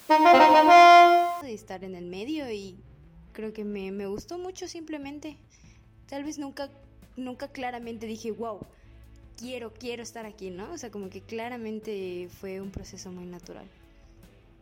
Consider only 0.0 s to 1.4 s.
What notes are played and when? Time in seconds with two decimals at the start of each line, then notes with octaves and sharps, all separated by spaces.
0.10 D#4
0.25 F4
0.33 C4
0.40 D#4
0.54 D#4
0.68 F4